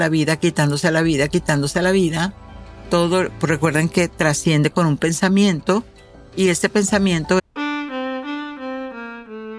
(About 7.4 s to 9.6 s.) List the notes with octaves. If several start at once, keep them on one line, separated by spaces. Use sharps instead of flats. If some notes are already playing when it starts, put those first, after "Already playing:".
D4
C4
D4
C4
A#3
A3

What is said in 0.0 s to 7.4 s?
la vida, quitándose la vida, quitándose la vida. Todo, pues recuerden que trasciende con un pensamiento y este pensamiento